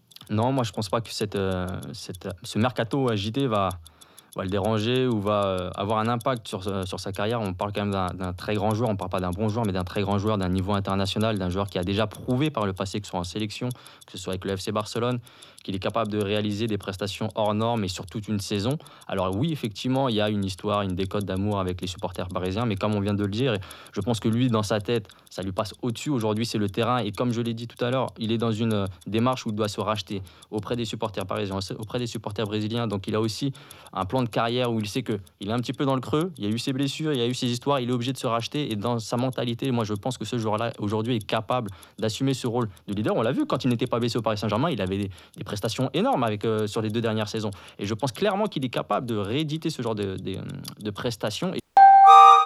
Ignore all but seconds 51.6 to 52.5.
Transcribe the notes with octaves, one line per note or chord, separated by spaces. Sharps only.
G5
A#4 D6 D#6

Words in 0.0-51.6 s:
Non, moi je pense pas que euh, cette- ce mercato agité va, va le déranger ou va euh, avoir un impact sur, euh, sur sa carrière. On parle quand même d'un très grand joueur, on parle pas d'un bon joueur, mais d'un très grand joueur, d'un niveau international, d'un joueur qui a déjà prouvé par le passé que ce soit en sélection, que ce soit avec le FC Barcelone, qu'il est capable de réaliser des prestations hors normes et sur toute une saison. Alors oui, effectivement, il y a une histoire, une décote d'amour avec les supporters parisiens, mais comme on vient de le dire, je pense que lui, dans sa tête, ça lui passe au-dessus. Aujourd'hui, c'est le terrain. Et comme je l'ai dit tout à l'heure, il est dans une euh, démarche où il doit se racheter auprès des supporters parisiens, auprès des supporters brésiliens. Donc il a aussi un plan de carrière où il sait qu'il est un petit peu dans le creux. Il y a eu ses blessures, il y a eu ses histoires. Il est obligé de se racheter. Et dans sa mentalité, moi, je pense que ce joueur-là, aujourd'hui, est capable d'assumer ce rôle de leader. On l'a vu quand il n'était pas blessé au Paris Saint-Germain, il avait des, prestations énormes avec, euh, sur les deux dernières saisons. Et je pense clairement qu'il est capable de rééditer ce genre de, de, prestations et